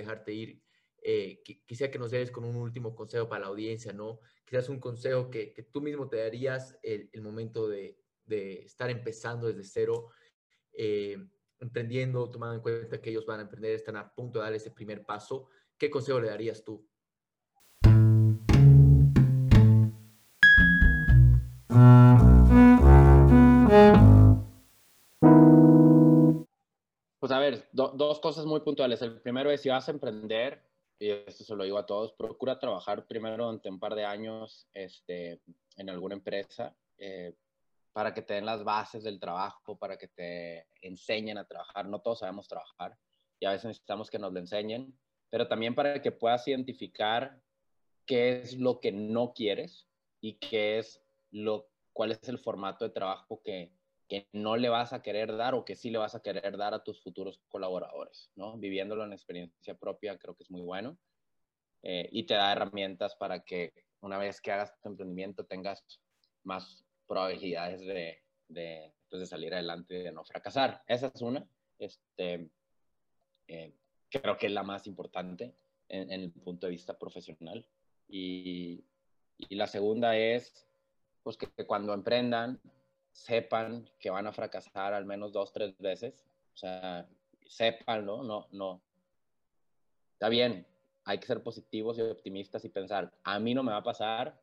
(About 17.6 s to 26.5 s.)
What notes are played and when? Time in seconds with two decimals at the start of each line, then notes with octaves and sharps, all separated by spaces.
17.84 A2
18.49 D2 C#3
19.16 C3
19.51 A2 A3
20.43 G#6
20.58 F3 C4
20.81 D#3 B3
21.08 B1 B2
21.72 B2
22.20 B1
22.52 B3
22.82 C#2
23.29 B3
23.69 G#3
23.99 G#1
25.22 D#3 B3 D#4 E4 B4